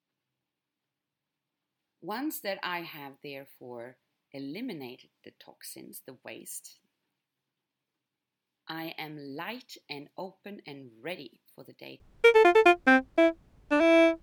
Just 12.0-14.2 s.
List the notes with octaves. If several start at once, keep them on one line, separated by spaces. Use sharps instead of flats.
A#4
A4
F4
A4
F4
C4
E4
D4
E4